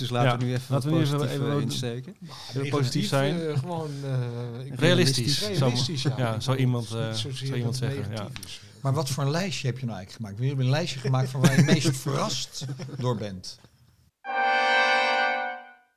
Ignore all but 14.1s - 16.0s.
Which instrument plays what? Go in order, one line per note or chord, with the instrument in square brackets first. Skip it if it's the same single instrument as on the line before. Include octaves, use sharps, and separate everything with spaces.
[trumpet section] A#3 B3 D4 C5 F#5 G5